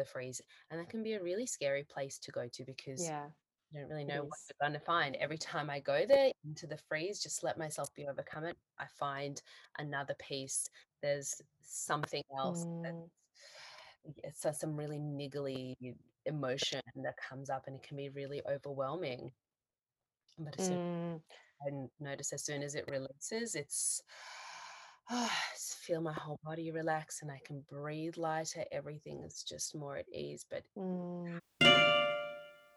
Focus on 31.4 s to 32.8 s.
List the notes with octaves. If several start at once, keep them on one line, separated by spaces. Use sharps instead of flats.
D5 F5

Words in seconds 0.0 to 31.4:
freeze. And that can be a really scary place to go to because yeah you don't really know what you're going to find. Every time I go there into the freeze, just let myself be overcome it. I find another piece. There's something else mm, it's uh, some really niggly emotion that comes up and it can be really overwhelming. But as soon mm, I notice as soon as it releases, it's I just feel my whole body relax and I can breathe lighter. Everything is just more at ease, but mm,